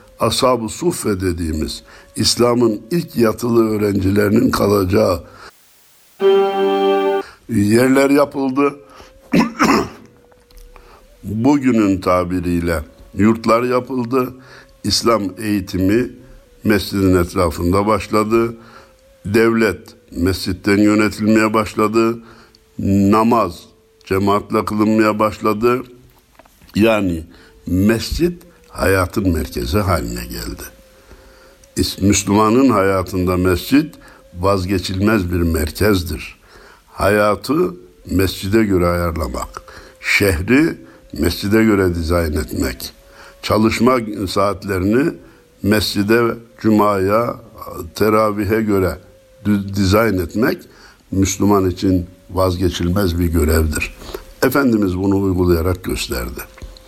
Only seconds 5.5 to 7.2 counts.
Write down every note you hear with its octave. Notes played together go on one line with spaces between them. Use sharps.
G3 G4
D4 G4